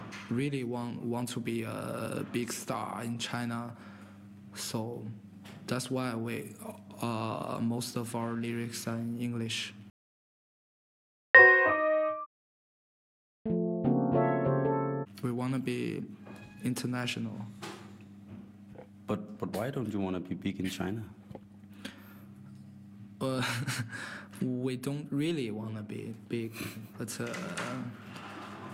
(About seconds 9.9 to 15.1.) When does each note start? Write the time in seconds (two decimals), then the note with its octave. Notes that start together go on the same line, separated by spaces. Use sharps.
11.35 F#4 B4 C5 A#6
11.66 D#4 D#5 D6
13.46 F3 A3
13.84 C#3 A#3 C4 D4 F#4
14.12 C#3 F4 A4 C#5 E5
14.45 C#3 G4 C5 C#5
14.65 A4